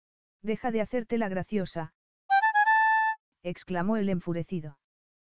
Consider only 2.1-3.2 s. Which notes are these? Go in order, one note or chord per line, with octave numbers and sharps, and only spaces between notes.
G5
A5
G#5
A5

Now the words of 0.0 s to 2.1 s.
Deja de hacerte la graciosa,